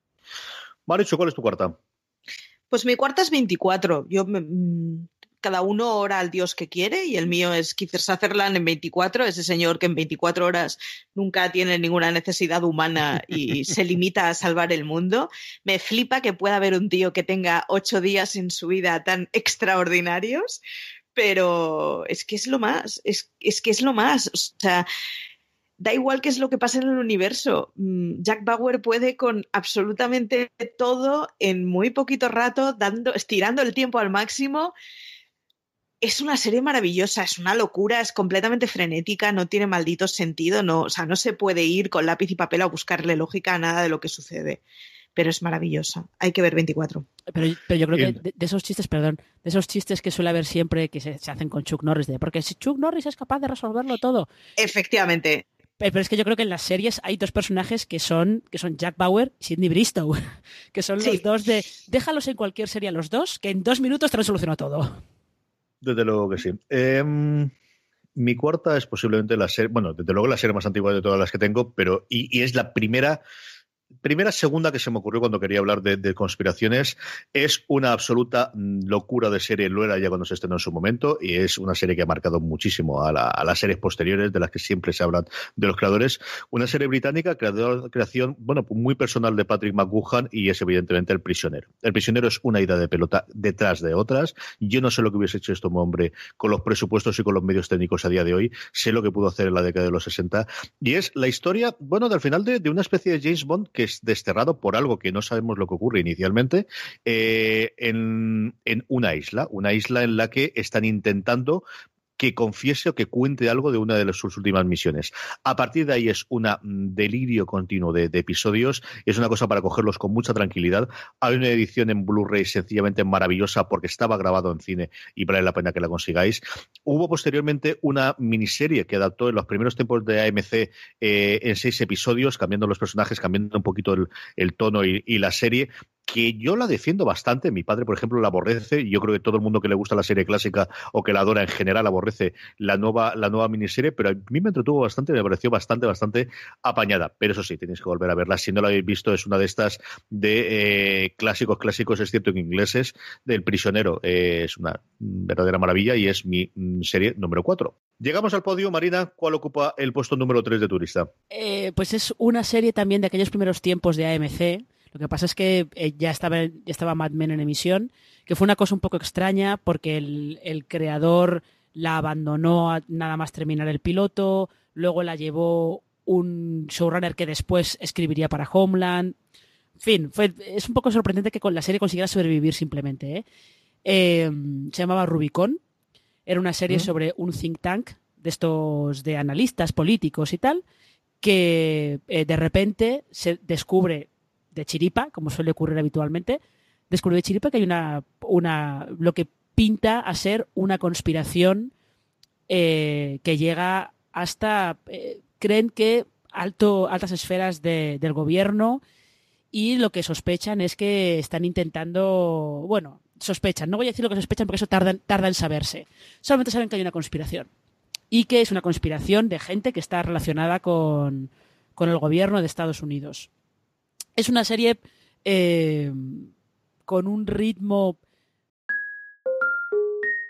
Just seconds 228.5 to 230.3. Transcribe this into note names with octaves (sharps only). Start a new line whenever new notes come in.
G#6
C5
F6
G#4
A#6